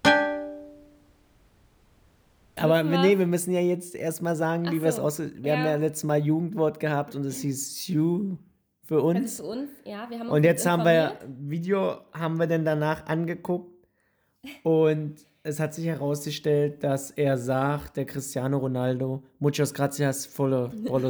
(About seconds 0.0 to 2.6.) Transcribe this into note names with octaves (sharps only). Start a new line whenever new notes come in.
D4 G4 G#5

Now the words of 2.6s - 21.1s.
Aber nee, wir müssen ja jetzt erstmal sagen, Ach wie wir es aus. Wir ja. haben ja letztes Mal Jugendwort gehabt und es hieß Sue für uns. Für uns, ja. Wir haben und jetzt haben wir Video haben wir dann danach angeguckt und es hat sich herausgestellt, dass er sagt, der Cristiano Ronaldo, muchas gracias por la